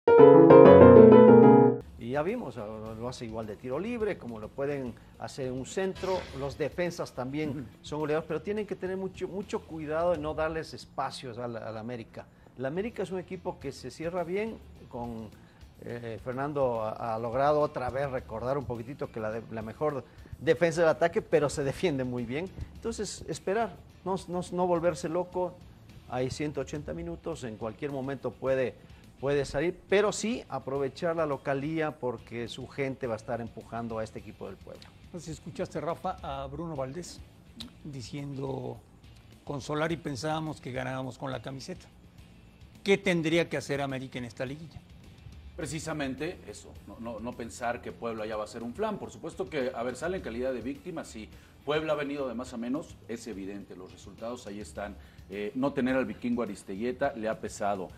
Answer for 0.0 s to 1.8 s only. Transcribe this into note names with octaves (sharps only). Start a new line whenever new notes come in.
A#4
C#3 A4 B4
E3
C#3 A#4 C5
F#2 B4 C#5
B2 A#4 C5
A3
A3 A4 B4
B2 G#4 A#4
C#3 G#4 A#4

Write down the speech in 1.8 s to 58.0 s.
Y ya vimos, lo hace igual de tiro libre, como lo pueden hacer en un centro. Los defensas también son goleadores, pero tienen que tener mucho, mucho cuidado en no darles espacios al, al América. El América es un equipo que se cierra bien con eh, Fernando ha, ha logrado otra vez recordar un poquitito que la, de- la mejor defensa del ataque, pero se defiende muy bien. Entonces, esperar, no, no, no volverse loco. Hay 180 minutos, en cualquier momento puede, puede salir, pero sí aprovechar la localía porque su gente va a estar empujando a este equipo del pueblo. Si escuchaste, Rafa, a Bruno Valdés diciendo, con Solari pensábamos que ganábamos con la camiseta. ¿Qué tendría que hacer América en esta liguilla? Precisamente eso, no, no, no pensar que Puebla ya va a ser un flan. Por supuesto que, a ver, sale en calidad de víctima, sí. Puebla ha venido de más a menos, es evidente, los resultados ahí están. Eh, no tener al vikingo Aristeguieta le ha pesado.